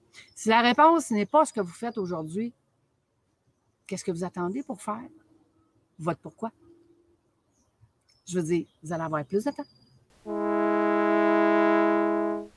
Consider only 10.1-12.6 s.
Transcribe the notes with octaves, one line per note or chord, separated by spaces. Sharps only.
G#3 E4